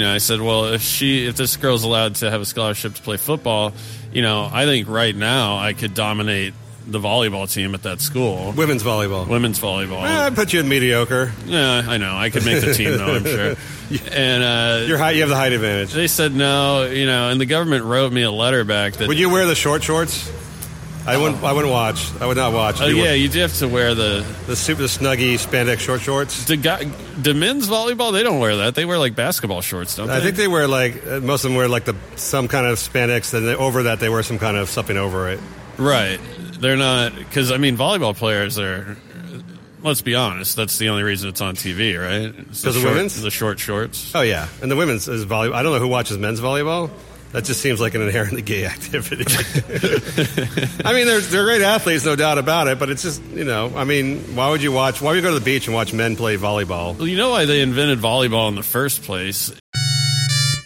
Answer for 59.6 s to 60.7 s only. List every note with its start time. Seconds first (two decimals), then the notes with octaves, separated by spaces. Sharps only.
59.75 A#2 C#3 F#5
60.29 D5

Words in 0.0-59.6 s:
know, I said, well, if she, if this girl's allowed to have a scholarship to play football, you know, I think right now I could dominate the volleyball team at that school. Women's volleyball. Women's volleyball. Eh, I'd put you in mediocre. Yeah, I know. I could make the team though. I'm sure. And uh, You're high, you have the height advantage. they said no, you know, and the government wrote me a letter back that Would you wear the short shorts? I wouldn't. I wouldn't watch. I would not watch. Oh yeah, you do have to wear the the super snuggy spandex short shorts. the guy, the men's volleyball. They don't wear that. They wear like basketball shorts, don't they? I think they wear like uh, most of them wear like the some kind of spandex, and then over that they wear some kind of something over it. right. They're not because I mean volleyball players are. Let's be honest. That's the only reason it's on TV, right? It's the Because of short- women's? the short shorts. Oh yeah, and the women's is volleyball. I don't know who watches men's volleyball. That just seems like an inherently gay activity. I mean, they're they're great athletes, no doubt about it. But it's just you know, I mean, why would you watch? Why would you go to the beach and watch men play volleyball? Well, you know why they invented volleyball in the first place?